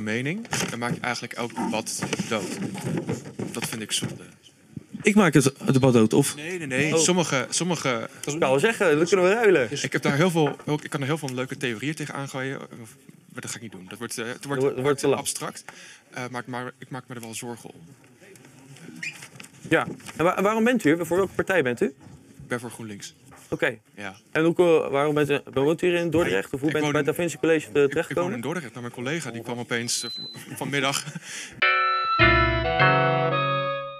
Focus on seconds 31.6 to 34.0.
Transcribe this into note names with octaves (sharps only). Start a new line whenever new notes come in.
F#4 C5 D5 E6
C2 A#2 D4 E4 F4 D#5
E3 F#5
C#3 F#3 C5
C#5 D#6